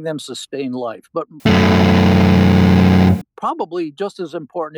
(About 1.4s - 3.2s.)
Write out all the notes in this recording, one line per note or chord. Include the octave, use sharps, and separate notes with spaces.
F#2 A3